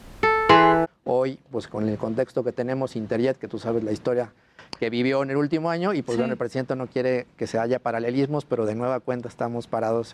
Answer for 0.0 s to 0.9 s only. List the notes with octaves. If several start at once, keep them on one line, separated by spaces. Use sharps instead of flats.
A4
E3 G#4 B4 C6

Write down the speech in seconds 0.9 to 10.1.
hoy pues con el contexto que tenemos Interjet, que tú sabes la historia que vivió en el último año y pues Sí. bueno, el presidente no quiere que se haya paralelismos, pero de nueva cuenta estamos parados